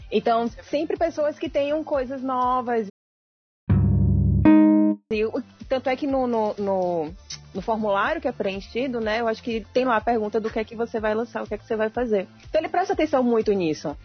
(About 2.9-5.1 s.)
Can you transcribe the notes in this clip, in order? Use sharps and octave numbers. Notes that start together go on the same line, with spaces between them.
C#2 G2 F#3
G#3 D#4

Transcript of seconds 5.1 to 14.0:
E tanto é que no, no, no, no formulário que é preenchido, né? Eu acho que tem lá a pergunta do que é que você vai lançar, o que é que você vai fazer. Então ele presta atenção muito nisso.